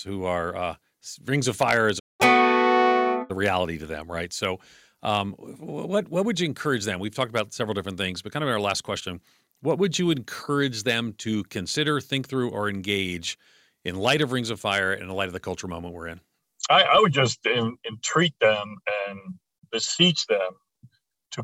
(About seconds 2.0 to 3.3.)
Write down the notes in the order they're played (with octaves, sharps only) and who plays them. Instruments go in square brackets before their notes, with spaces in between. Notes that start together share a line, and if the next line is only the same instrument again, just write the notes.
[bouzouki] A3 B3 [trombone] F#4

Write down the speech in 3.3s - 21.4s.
a reality to them, right? So, um, what what would you encourage them? We've talked about several different things, but kind of our last question: What would you encourage them to consider, think through, or engage in light of Rings of Fire and in light of the culture moment we're in? I, I would just in, entreat them and beseech them to